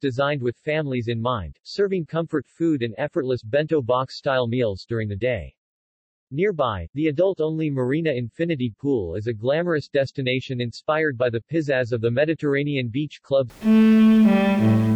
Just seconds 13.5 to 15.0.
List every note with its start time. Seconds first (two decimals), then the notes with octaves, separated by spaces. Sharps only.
13.64 A3
14.27 G3
14.60 A2